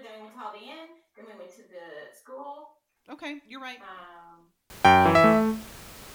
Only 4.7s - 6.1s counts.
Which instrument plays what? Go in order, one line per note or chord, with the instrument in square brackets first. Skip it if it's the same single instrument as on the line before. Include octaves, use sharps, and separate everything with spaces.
[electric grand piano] F#2 G5
E3
E5
A3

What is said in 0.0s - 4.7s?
Then we went to Holiday Inn. Then we went to the school. Okay, you're right. Um,